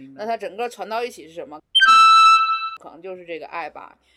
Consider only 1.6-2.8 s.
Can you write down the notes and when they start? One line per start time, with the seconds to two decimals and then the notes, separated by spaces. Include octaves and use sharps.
1.75 G7
1.81 G6
1.87 E6